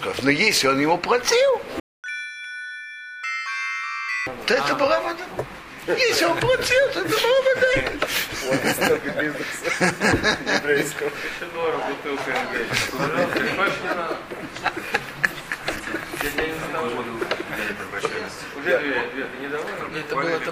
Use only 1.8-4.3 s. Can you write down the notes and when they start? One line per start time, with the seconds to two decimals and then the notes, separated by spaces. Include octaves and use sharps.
2.04 F#6 A6 D7
2.44 D7
3.23 E6 A#6 C7 E7
3.46 C#6 G6 D7
3.83 D6
4.08 G6 B6 D7 D#7